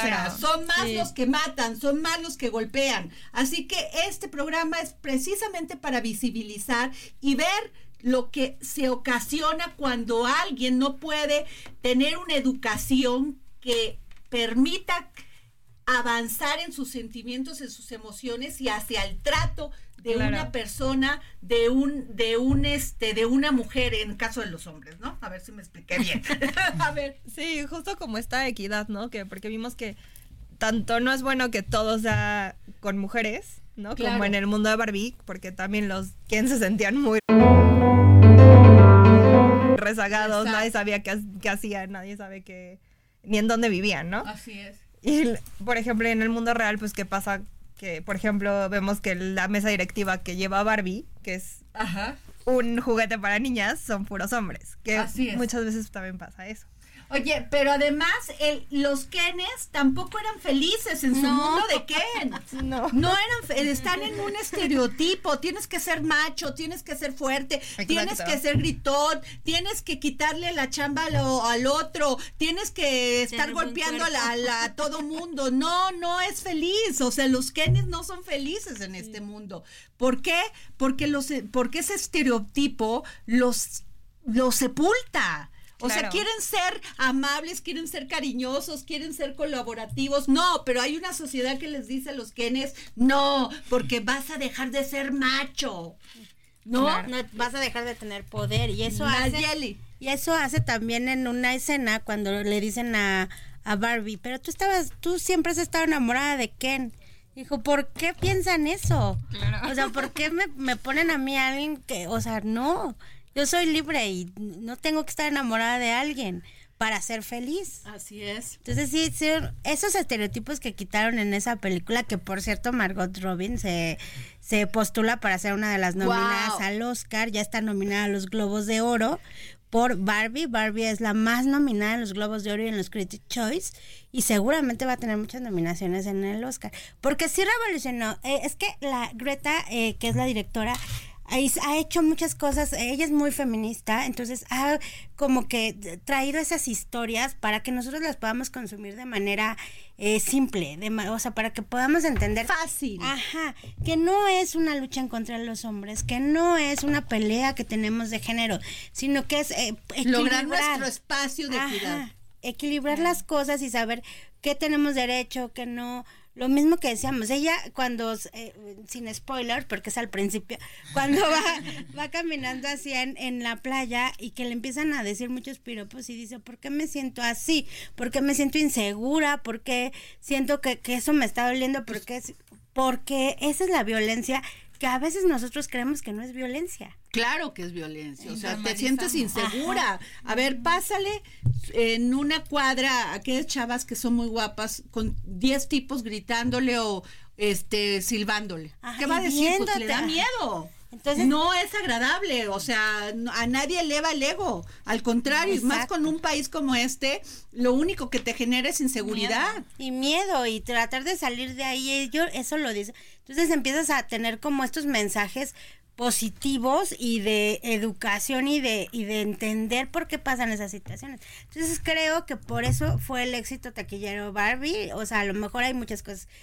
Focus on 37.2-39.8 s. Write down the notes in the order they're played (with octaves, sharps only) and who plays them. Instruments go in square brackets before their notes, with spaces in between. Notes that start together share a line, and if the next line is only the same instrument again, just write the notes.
[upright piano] A3
[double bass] F2 [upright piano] B3
[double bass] G2 [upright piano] B3
[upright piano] A3
C4
B3
A3
G3
A3
C4
B3
C4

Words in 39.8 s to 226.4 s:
rezagados, Exacto. nadie sabía qué, qué hacían, nadie sabe qué ni en dónde vivían, ¿no? Así es. Y por ejemplo, en el mundo real, pues qué pasa que, por ejemplo, vemos que la mesa directiva que lleva Barbie, que es Ajá. un juguete para niñas, son puros hombres, que Así es. muchas veces también pasa eso. Oye, pero además el, los Kenes tampoco eran felices en su No. mundo de Ken. No. No eran, están en un estereotipo. Tienes que ser macho, tienes que ser fuerte, tienes que ser gritón, tienes que quitarle la chamba al, al otro, tienes que estar Tener golpeando a, la- cuerpo. a la- a todo mundo. No, no es feliz. O sea, los Kenes no son felices en este mundo. ¿Por qué? Porque los, porque ese estereotipo los, los sepulta. O sea, Claro. quieren ser amables, quieren ser cariñosos, quieren ser colaborativos. No, pero hay una sociedad que les dice a los quenes, no, porque vas a dejar de ser macho. ¿No? No vas a dejar de tener poder y eso hace y eso hace también en una escena cuando le dicen a, a Barbie, pero tú estabas tú siempre has estado enamorada de Ken. Dijo, ¿por qué piensan eso? O sea, ¿por qué me, me ponen a mí a alguien que, o sea, no, yo soy libre y no tengo que estar enamorada de alguien para ser feliz. Así es. Entonces sí, sí, esos estereotipos que quitaron en esa película, que por cierto Margot Robin se, se postula para ser una de las nominadas Wow. al Oscar, ya está nominada a los Globos de Oro, por Barbie. Barbie es la más nominada en los Globos de Oro y en los Critics Choice y seguramente va a tener muchas nominaciones en el Oscar. Porque sí revolucionó. Eh, es que la Greta, eh, que es la directora, ha hecho muchas cosas, ella es muy feminista, entonces ha como que traído esas historias para que nosotros las podamos consumir de manera eh, simple, de, o sea, para que podamos entender. Fácil. Ajá, que no es una lucha en contra de los hombres, que no es una pelea que tenemos de género, sino que es eh, Lograr nuestro espacio de Ajá, cuidado. Equilibrar las cosas y saber qué tenemos derecho, qué no. Lo mismo que decíamos, ella cuando, eh, sin spoiler, porque es al principio, cuando va, va caminando así en, en la playa y que le empiezan a decir muchos piropos y dice, ¿por qué me siento así? ¿Por qué me siento insegura? ¿Por qué siento que, que eso me está doliendo? Porque, es, porque esa es la violencia que a veces nosotros creemos que no es violencia. Claro que es violencia, o sea, te sientes insegura. A ver, pásale en una cuadra a aquellas chavas que son muy guapas con 10 tipos gritándole o este silbándole. Ajá, ¿Qué va a decir? Pues le da miedo. Entonces- no es agradable, o sea, a nadie eleva el ego. Al contrario, y más Exacto. con un país como este, lo único que te genera es inseguridad. y miedo y tratar de salir de ahí yo eso lo dice entonces empiezas a tener como estos mensajes positivos y de educación y de y de entender por qué pasan esas situaciones entonces creo que por eso fue el éxito taquillero Barbie o sea a lo mejor hay muchas cosas